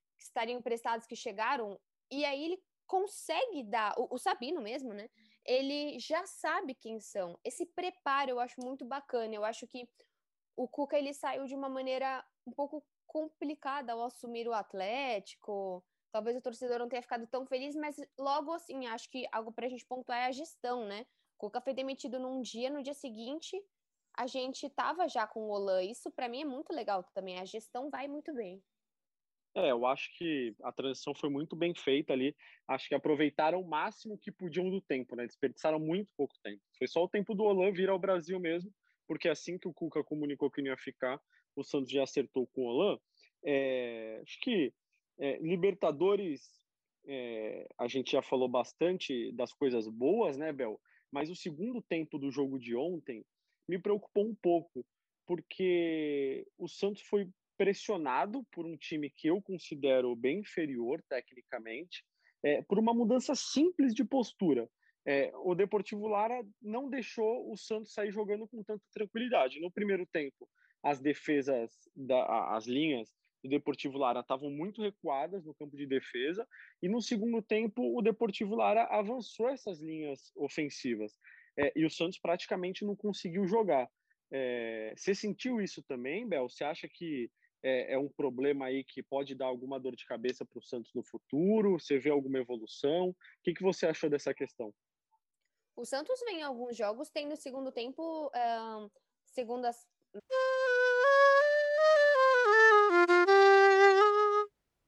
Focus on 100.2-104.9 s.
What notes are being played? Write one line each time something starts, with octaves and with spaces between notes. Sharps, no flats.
C5
B4
C#5
D5
D#5
D5
C5
B4
G#4
A4
G#4
F4
F4
G4
G#4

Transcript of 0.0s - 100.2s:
que estariam emprestados que chegaram e aí ele consegue dar, o, o, Sabino mesmo, né? Ele já sabe quem são. Esse preparo eu acho muito bacana. Eu acho que o Cuca ele saiu de uma maneira um pouco complicada ao assumir o Atlético. Talvez o torcedor não tenha ficado tão feliz, mas logo assim, acho que algo para a gente pontuar é a gestão, né? O Cuca foi demitido num dia, no dia seguinte a gente estava já com o Olan. Isso para mim é muito legal também. A gestão vai muito bem. É, eu acho que a transição foi muito bem feita ali. Acho que aproveitaram o máximo que podiam do tempo, né? Desperdiçaram muito pouco tempo. Foi só o tempo do Olan vir ao Brasil mesmo, porque assim que o Cuca comunicou que não ia ficar, o Santos já acertou com o Olan. É, acho que é, Libertadores, é, a gente já falou bastante das coisas boas, né, Bel? Mas o segundo tempo do jogo de ontem me preocupou um pouco, porque o Santos foi pressionado por um time que eu considero bem inferior tecnicamente, é, por uma mudança simples de postura. É, o Deportivo Lara não deixou o Santos sair jogando com tanta tranquilidade. No primeiro tempo, as defesas, da, as linhas do Deportivo Lara estavam muito recuadas no campo de defesa e no segundo tempo o Deportivo Lara avançou essas linhas ofensivas é, e o Santos praticamente não conseguiu jogar. É, você sentiu isso também, Bel? Você acha que é, é, um problema aí que pode dar alguma dor de cabeça para o Santos no futuro? Você vê alguma evolução? O que, que você achou dessa questão? O Santos vem em alguns jogos tendo segundo tempo, um, segundas